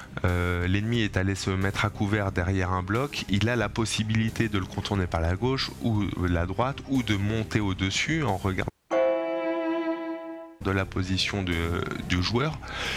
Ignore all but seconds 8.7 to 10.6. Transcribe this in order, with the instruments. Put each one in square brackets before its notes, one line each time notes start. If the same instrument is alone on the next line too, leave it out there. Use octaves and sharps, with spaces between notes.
[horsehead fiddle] E4 [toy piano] C5 F#5 C#6 [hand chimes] E5 G#5